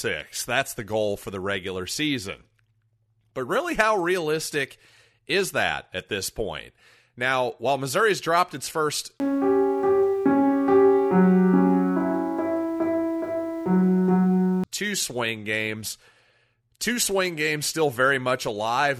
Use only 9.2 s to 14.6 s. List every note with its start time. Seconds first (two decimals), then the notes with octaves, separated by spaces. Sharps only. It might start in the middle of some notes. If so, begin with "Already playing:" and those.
Already playing: C#4
9.42 G4
9.83 G4
10.26 C#4
10.68 G4
11.11 F#3
11.53 C#4
11.96 E4
12.38 E4
12.80 E4
13.22 E4
13.66 F#3
14.08 F#3